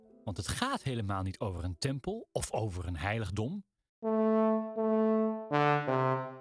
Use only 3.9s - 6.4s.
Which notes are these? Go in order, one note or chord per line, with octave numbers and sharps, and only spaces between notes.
A3
A3
D3
C3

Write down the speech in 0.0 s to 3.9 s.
want het gaat helemaal niet over een tempel of over een heiligdom.